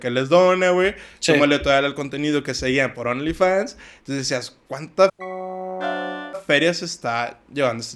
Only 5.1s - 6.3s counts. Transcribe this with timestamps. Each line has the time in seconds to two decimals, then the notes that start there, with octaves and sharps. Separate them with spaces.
5.20 F#3 C#6 B6
5.81 D4 C5 E5 F5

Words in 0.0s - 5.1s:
que les done, güey. Sí. Súmale todo el contenido que seguían por OnlyFans. Entonces decías, ¿cuánta